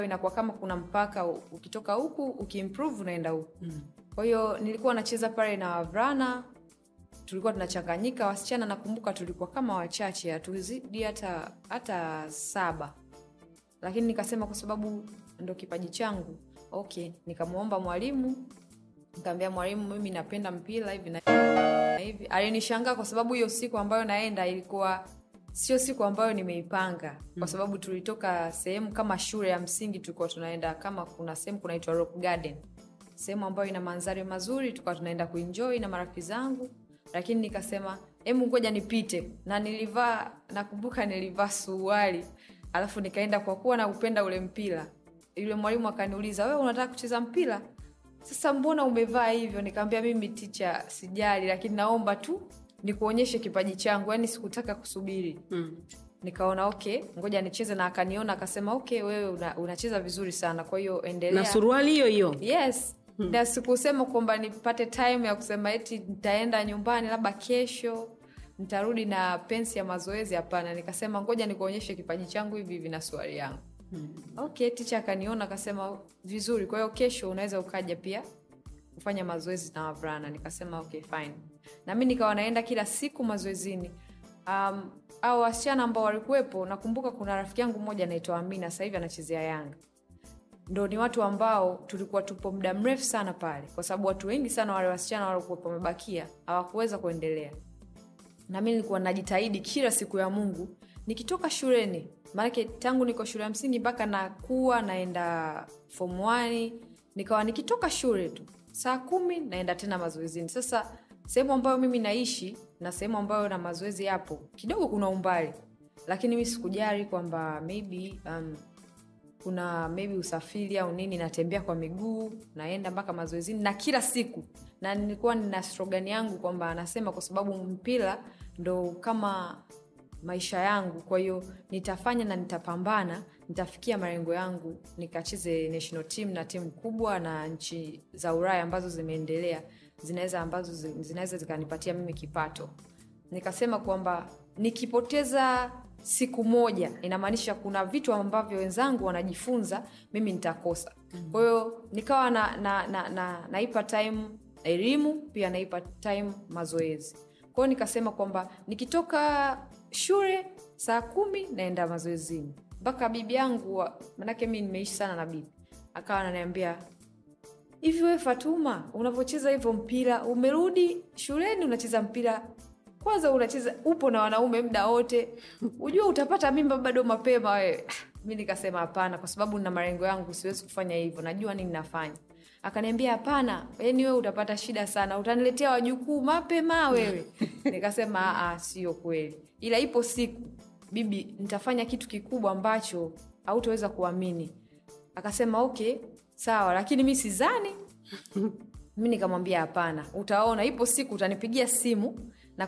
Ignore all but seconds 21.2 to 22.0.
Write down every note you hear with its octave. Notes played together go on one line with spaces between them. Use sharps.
D#3 A#3 D#4 C#5 F5
D#5 F#5